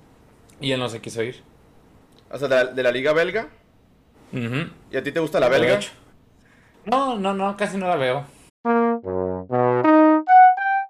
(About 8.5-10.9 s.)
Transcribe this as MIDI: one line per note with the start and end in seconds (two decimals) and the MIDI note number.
8.64 8.93 58
9.04 9.39 42
9.51 9.82 47
9.84 10.16 63
10.28 10.49 78
10.57 10.79 79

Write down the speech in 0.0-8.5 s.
Y él no se quiso ir. O sea, de la, de la liga belga. ¿Y a ti te gusta la belga? No, no, no, casi no la veo.